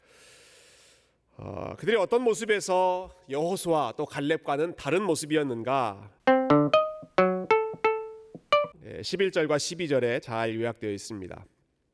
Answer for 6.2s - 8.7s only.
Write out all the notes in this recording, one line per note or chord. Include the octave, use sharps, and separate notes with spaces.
C4
D3
D#5
F#3
A4
A4
D5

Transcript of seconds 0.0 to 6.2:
어, 그들이 어떤 모습에서 여호수아 또 갈렙과는 다른 모습이었는가?